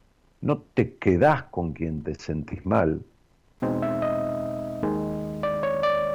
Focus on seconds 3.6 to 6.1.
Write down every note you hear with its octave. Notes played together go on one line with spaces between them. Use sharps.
E2 B2 G#3 C4 D#4
E5
D#5
D#2 D#3 G#3
D5
C#5
D5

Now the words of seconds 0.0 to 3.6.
No te quedás con quien te sentís mal.